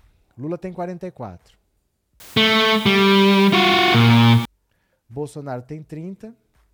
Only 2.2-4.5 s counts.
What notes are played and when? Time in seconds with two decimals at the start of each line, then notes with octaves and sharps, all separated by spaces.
2.37 A3
2.86 G3
3.53 F4 F#4
3.94 A#2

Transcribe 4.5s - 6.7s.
Bolsonaro tem 30.